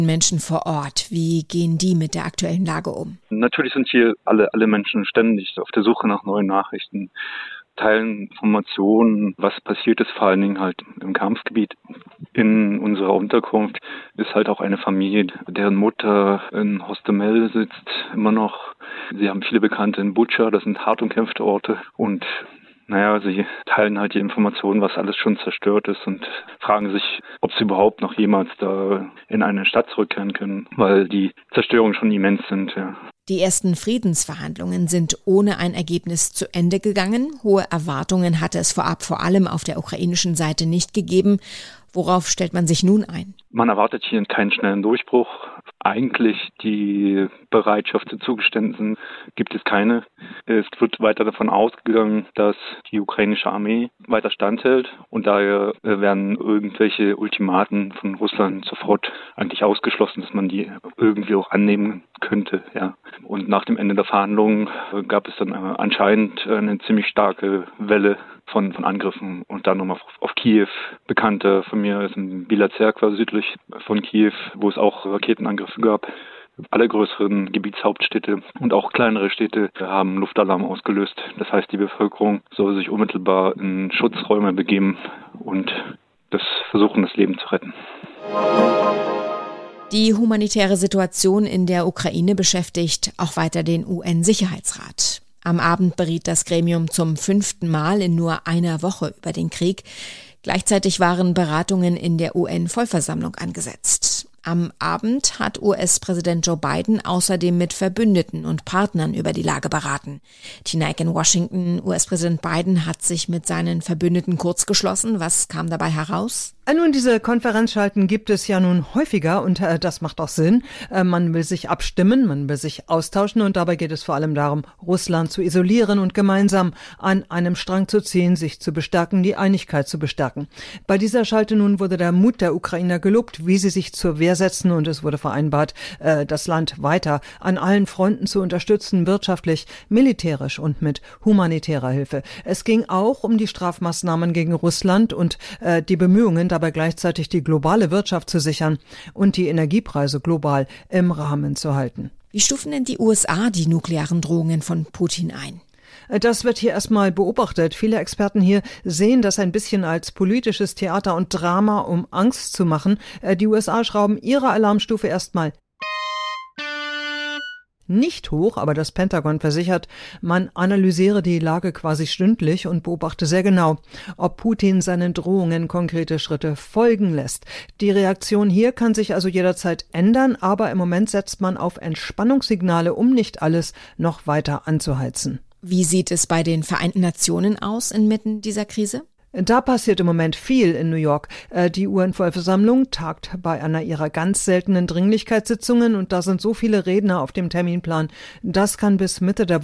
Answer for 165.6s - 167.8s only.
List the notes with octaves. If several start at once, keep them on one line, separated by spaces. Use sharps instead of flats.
D#5 C6
D4 F#6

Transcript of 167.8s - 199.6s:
nicht hoch, aber das Pentagon versichert, man analysiere die Lage quasi stündlich und beobachte sehr genau, ob Putin seinen Drohungen konkrete Schritte folgen lässt. Die Reaktion hier kann sich also jederzeit ändern, aber im Moment setzt man auf Entspannungssignale, um nicht alles noch weiter anzuheizen. Wie sieht es bei den Vereinten Nationen aus inmitten dieser Krise? Da passiert im Moment viel in New York. Äh, die UN-Vollversammlung tagt bei einer ihrer ganz seltenen Dringlichkeitssitzungen und da sind so viele Redner auf dem Terminplan. Das kann bis Mitte der